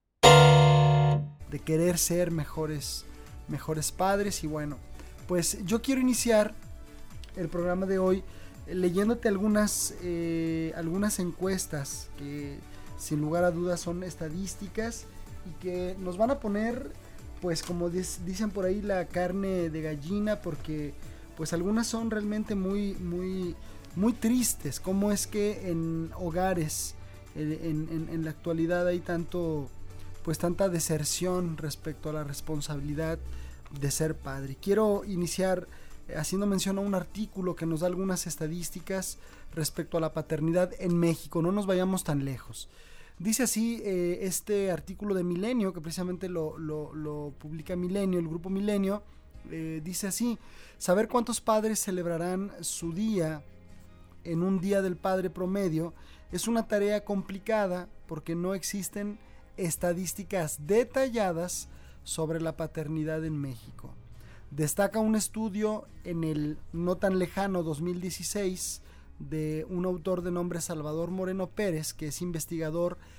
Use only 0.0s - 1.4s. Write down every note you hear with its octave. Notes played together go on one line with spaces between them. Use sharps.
D2 B3 D4 A#4 F5 C6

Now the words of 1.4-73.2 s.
querer ser mejores, mejores padres. Y bueno, pues yo quiero iniciar el programa de hoy leyéndote algunas, eh, algunas encuestas que sin lugar a dudas son estadísticas y que nos van a poner, pues como dicen por ahí, la carne de gallina porque pues algunas son realmente muy, muy, muy tristes. Como es que en hogares, en, la actualidad hay tanto, pues tanta deserción respecto a la responsabilidad de ser padre. Quiero iniciar eh, haciendo mención a un artículo que nos da algunas estadísticas respecto a la paternidad en México. No nos vayamos tan lejos. Dice así eh, este artículo de Milenio, que precisamente lo, publica Milenio, el grupo Milenio, eh, dice así, saber cuántos padres celebrarán su día en un día del padre promedio es una tarea complicada porque no existen estadísticas detalladas sobre la paternidad en México. Destaca un estudio en el no tan lejano 2016 de un autor de nombre Salvador Moreno Pérez, que es investigador